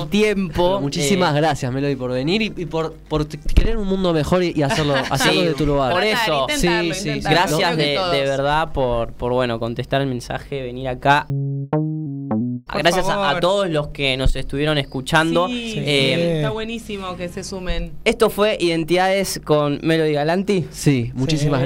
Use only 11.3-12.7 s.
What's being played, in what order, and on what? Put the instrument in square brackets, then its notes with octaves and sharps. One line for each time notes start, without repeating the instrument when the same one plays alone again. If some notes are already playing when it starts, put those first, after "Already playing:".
Already playing: [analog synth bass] C#3
D#3
C#3
A2
B2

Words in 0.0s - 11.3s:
el tiempo. Pero muchísimas Eh, gracias, Melody, por venir y, y por, por querer un mundo mejor y, y hacerlo, hacerlo Sí, de tu lugar. por eso. intentarlo, Sí, sí, intentarlo. Gracias de, de verdad por, por bueno contestar el mensaje, venir acá.